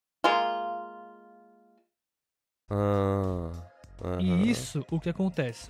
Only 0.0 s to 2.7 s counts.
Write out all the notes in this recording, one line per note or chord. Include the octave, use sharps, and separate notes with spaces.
G#3 A#3 F4